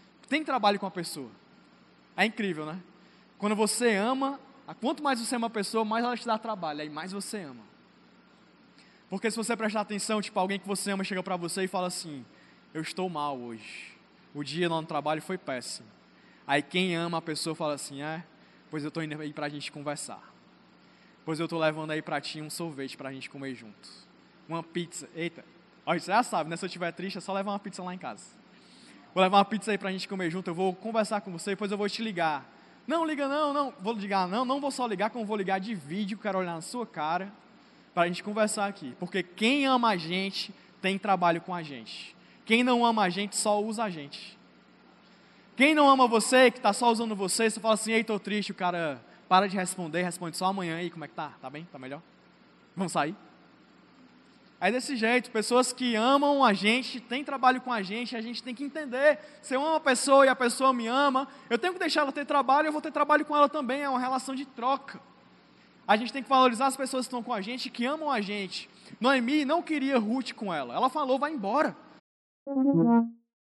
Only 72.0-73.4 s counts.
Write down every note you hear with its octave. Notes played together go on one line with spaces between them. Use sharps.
C#4
C4
C#4
E3
A#3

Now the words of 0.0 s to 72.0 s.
tem trabalho com a pessoa. É incrível, né? Quando você ama, quanto mais você ama a pessoa, mais ela te dá trabalho, aí mais você ama. Porque se você prestar atenção, tipo, alguém que você ama chega para você e fala assim: Eu estou mal hoje. O dia lá no trabalho foi péssimo. Aí quem ama a pessoa fala assim: É, pois eu estou indo aí para a gente conversar. Pois eu estou levando aí para ti um sorvete para a gente comer junto. Uma pizza. Eita, Olha, você já sabe, né? Se eu estiver triste, é só levar uma pizza lá em casa. Vou levar uma pizza aí pra gente comer junto, eu vou conversar com você, depois eu vou te ligar. Não, liga não, não, vou ligar não, não vou só ligar, como vou ligar de vídeo, quero olhar na sua cara. para a gente conversar aqui. Porque quem ama a gente tem trabalho com a gente. Quem não ama a gente só usa a gente. Quem não ama você, que está só usando você, você fala assim, ei, tô triste, o cara para de responder, responde só amanhã aí, como é que tá? Tá bem? Tá melhor? Vamos sair? É desse jeito, pessoas que amam a gente, têm trabalho com a gente, a gente tem que entender. Se eu amo a pessoa e a pessoa me ama, eu tenho que deixar ela ter trabalho, eu vou ter trabalho com ela também, é uma relação de troca. A gente tem que valorizar as pessoas que estão com a gente, que amam a gente. Noemi não queria Ruth com ela, ela falou, vai embora.